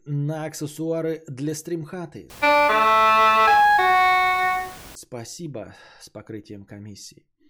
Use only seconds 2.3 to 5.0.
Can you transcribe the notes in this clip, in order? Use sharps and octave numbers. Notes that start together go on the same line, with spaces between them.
D4
A3
G#5
F#4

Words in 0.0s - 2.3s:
На аксессуары для стримхаты.